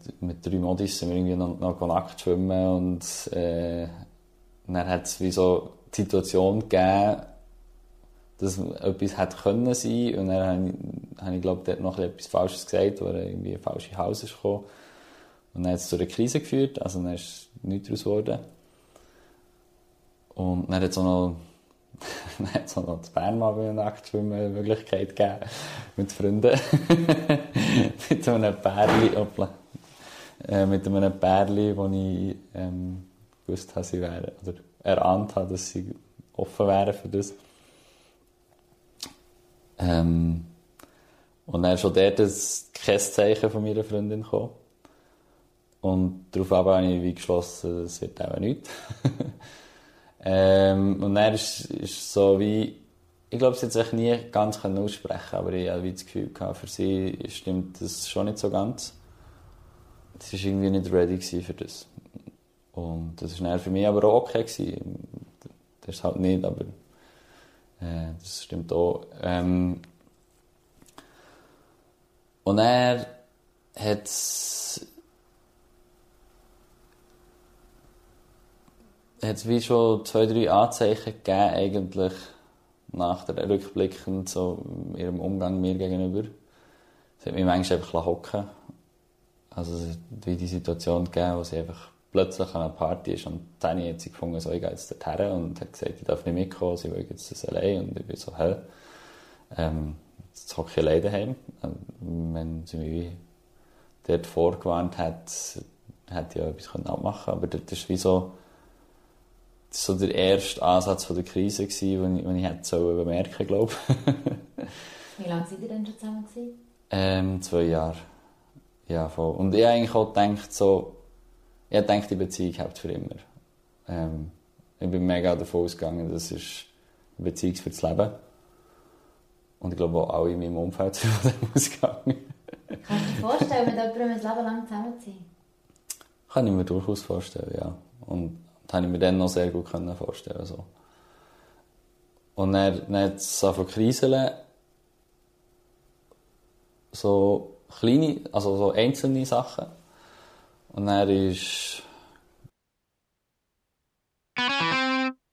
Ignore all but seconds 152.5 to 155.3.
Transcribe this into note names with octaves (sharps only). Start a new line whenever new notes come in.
B3
C#4
E3
C4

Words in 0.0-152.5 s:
mit drei Modis sind wir irgendwie noch, noch nackt schwimmen und äh, dann hat es wie so die Situation gegeben, dass etwas hätte können sein und dann habe ich, habe ich glaube noch etwas Falsches gesagt, wo irgendwie ein falsches Haus ist gekommen. Und dann hat es zu einer Krise geführt, also dann ist nichts daraus geworden. Und dann hat es auch noch, dann hat es auch noch das Bern mal bei Nacktschwimmen Möglichkeit gegeben, mit Freunden. mit einem Pärli, hoppla, äh, mit einem Pärli, wo ich ähm, gewusst habe, sie wären, oder erahnt habe, dass sie offen wären für das. Ähm, und dann schon dort ein Zeichen von meiner Freundin gekommen. Und darauf habe ich wie geschlossen, es wird auch nichts. ähm, und dann ist, ist so wie, ich glaube, sie hat sich nie ganz aussprechen aber ich hatte das Gefühl, gehabt, für sie stimmt das schon nicht so ganz. Sie war irgendwie nicht ready für das. Und das war für mich aber auch okay. Gewesen. Das ist halt nicht, aber äh, das stimmt auch. Ähm, und er hat es wie schon zwei, drei Anzeichen gegeben, eigentlich nach der rückblickend so ihrem Umgang mir gegenüber. Es hat mich manchmal einfach hocken Also es hat wie die Situation gegeben, wo sie einfach plötzlich an einer Party ist und Tani hat sie gefunden, so, ich gehe jetzt dorthin und hat gesagt, ich darf nicht mitkommen, sie will jetzt das allein und ich bin so, hell, ähm, jetzt hocke ich allein daheim. Ähm, wenn sie mich dort vorgewarnt hat, hätte ich ja etwas abmachen können, aber das ist wie so, so der erste Ansatz von der Krise, den ich, den ich hätte bemerken glaube Wie lange seid ihr denn schon zusammen? Ähm, zwei Jahre. Ja, voll. Und ich eigentlich auch gedacht, so, ich denke, die Beziehung hält für immer. Ähm, ich bin mega davon ausgegangen, das ist eine Beziehung für das Leben. Und ich glaube auch alle in meinem Umfeld sind von dem ausgegangen. Kannst du dir vorstellen, mit jemandem ein Leben lang zusammen zu sein? Kann ich mir durchaus vorstellen, ja. Und das habe ich mir dann noch sehr gut vorstellen so. Und dann, dann hat es angefangen kriseln. So kleine, also so einzelne Sachen. Und dann ist